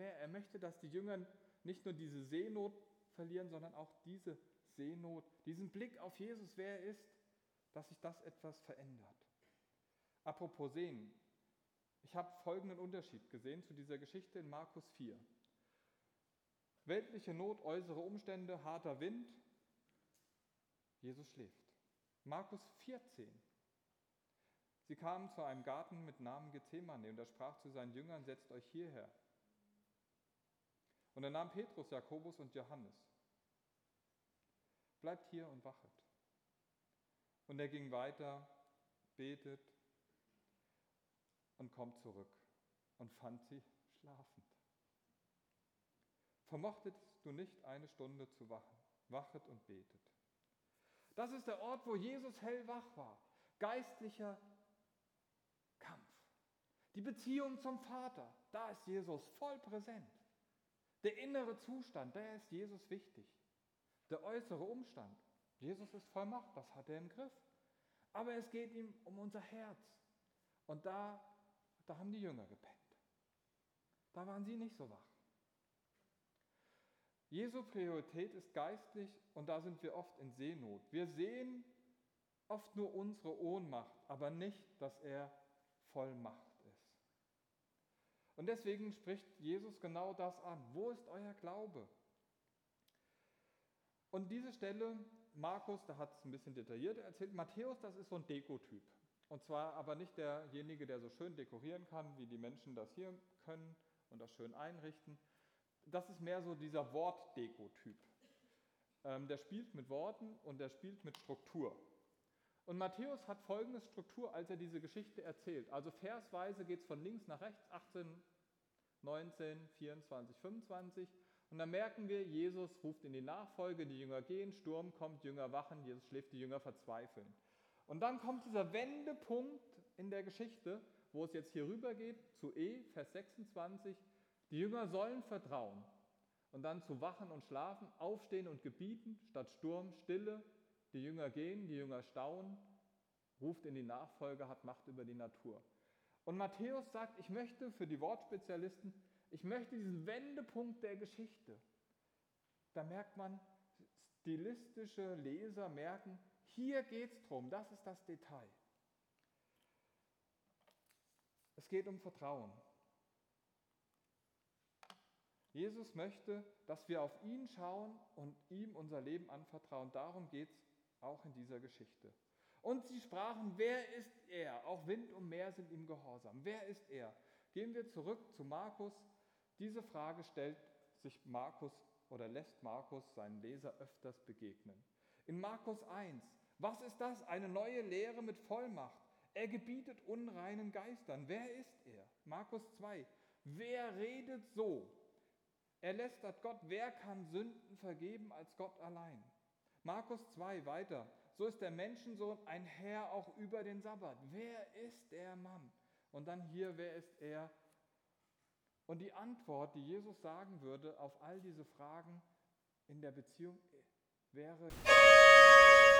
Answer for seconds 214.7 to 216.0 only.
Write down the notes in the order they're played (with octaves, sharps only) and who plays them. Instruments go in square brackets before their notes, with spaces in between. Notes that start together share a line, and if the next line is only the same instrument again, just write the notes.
[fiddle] C#5 [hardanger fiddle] D#5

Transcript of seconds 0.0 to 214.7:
mehr. Er möchte, dass die Jünger nicht nur diese Seenot verlieren, sondern auch diese Seenot, diesen Blick auf Jesus, wer er ist, dass sich das etwas verändert. Apropos Sehen. Ich habe folgenden Unterschied gesehen zu dieser Geschichte in Markus 4. Weltliche Not, äußere Umstände, harter Wind. Jesus schläft. Markus 14. Sie kamen zu einem Garten mit Namen Gethsemane und er sprach zu seinen Jüngern, setzt euch hierher. Und er nahm Petrus, Jakobus und Johannes. Bleibt hier und wachet. Und er ging weiter, betet und kommt zurück und fand sie schlafend. Vermochtest du nicht eine Stunde zu wachen? Wachet und betet. Das ist der Ort, wo Jesus hellwach war. Geistlicher Kampf. Die Beziehung zum Vater, da ist Jesus voll präsent. Der innere Zustand, da ist Jesus wichtig. der äußere Umstand. Jesus ist voll Macht, das hat er im Griff. Aber es geht ihm um unser Herz. Und da, da haben die Jünger gepennt. Da waren sie nicht so wach. Jesu Priorität ist geistlich und da sind wir oft in Seenot. Wir sehen oft nur unsere Ohnmacht, aber nicht, dass er voll Macht ist. Und deswegen spricht Jesus genau das an. Wo ist euer Glaube? Und diese Stelle, Markus, da hat es ein bisschen detaillierter erzählt, Matthäus, das ist so ein Dekotyp. Und zwar aber nicht derjenige, der so schön dekorieren kann, wie die Menschen das hier können und das schön einrichten. Das ist mehr so dieser Wortdekotyp. Ähm, der spielt mit Worten und der spielt mit Struktur. Und Matthäus hat folgende Struktur, als er diese Geschichte erzählt. Also versweise geht es von links nach rechts, 18, 19, 24, 25. Und dann merken wir, Jesus ruft in die Nachfolge, die Jünger gehen, Sturm kommt, Jünger wachen, Jesus schläft, die Jünger verzweifeln. Und dann kommt dieser Wendepunkt in der Geschichte, wo es jetzt hier rüber geht, zu E, Vers 26. Die Jünger sollen vertrauen und dann zu wachen und schlafen, aufstehen und gebieten, statt Sturm, Stille. Die Jünger gehen, die Jünger staunen, ruft in die Nachfolge, hat Macht über die Natur. Und Matthäus sagt, ich möchte für die Wortspezialisten, ich möchte diesen Wendepunkt der Geschichte. Da merkt man, stilistische Leser merken, hier geht es drum, das ist das Detail. Es geht um Vertrauen. Jesus möchte, dass wir auf ihn schauen und ihm unser Leben anvertrauen. Darum geht es auch in dieser Geschichte. Und sie sprachen, wer ist er? Auch Wind und Meer sind ihm gehorsam. Wer ist er? Gehen wir zurück zu Markus diese Frage stellt sich Markus oder lässt Markus seinen Leser öfters begegnen. In Markus 1, was ist das? Eine neue Lehre mit Vollmacht. Er gebietet unreinen Geistern. Wer ist er? Markus 2, wer redet so? Er lästert Gott. Wer kann Sünden vergeben als Gott allein? Markus 2 weiter. So ist der Menschensohn ein Herr auch über den Sabbat. Wer ist der Mann? Und dann hier, wer ist er? Und die Antwort, die Jesus sagen würde auf all diese Fragen in der Beziehung, wäre,